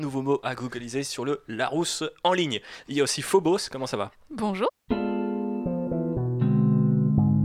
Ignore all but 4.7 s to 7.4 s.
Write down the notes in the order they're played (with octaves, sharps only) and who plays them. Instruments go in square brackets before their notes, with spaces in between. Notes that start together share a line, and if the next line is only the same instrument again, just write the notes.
[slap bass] G#3 [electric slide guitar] B3 F4 A4 D5
[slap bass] F3
E3
B2
[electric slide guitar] D3 G#3 C4
[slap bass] G#2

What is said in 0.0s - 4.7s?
nouveau mot à googliser sur le Larousse en ligne. Il y a aussi Phobos, comment ça va? Bonjour,